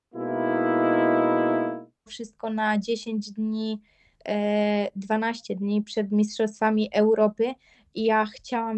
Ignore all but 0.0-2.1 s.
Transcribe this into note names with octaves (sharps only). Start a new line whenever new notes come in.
B2 G#3 A#3 D#4 E4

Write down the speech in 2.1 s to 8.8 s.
wszystko na 10 dni, 12 e, dni przed Mistrzostwami Europy i ja chciałam